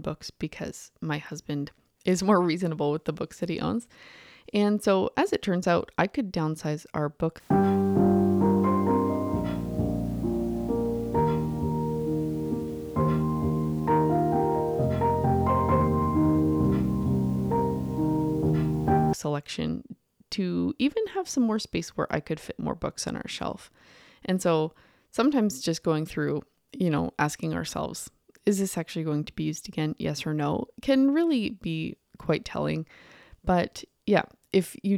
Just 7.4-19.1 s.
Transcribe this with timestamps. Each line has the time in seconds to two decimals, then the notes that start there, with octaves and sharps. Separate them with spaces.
7.50 G2 G4 G5
7.95 G2 F4 F5
8.41 G3 A#4 A#5
8.64 C5 C6
8.86 C4 A#4 A#5
9.10 D#5
9.33 A#1
9.78 A#1
10.23 A#2
10.69 A#3
11.14 D#2 A#4 A#5
11.61 D#2
12.06 D#3
12.51 A#3
12.96 D#2 C5 C6
13.42 D#2
13.87 D#3 A#4 A#5
14.09 F4 F5
14.32 A#3 G4 G5
14.55 D#5
14.78 F1 D#5
15.01 A#4 A#5
15.24 F1 G4 G5
15.46 C5 C6
15.69 D#2 C5 C6
16.15 D#3
16.60 C2
17.05 C2
17.51 C3 A#4 A#5
17.97 D#3
18.42 D#2
18.87 D#2 G4 G5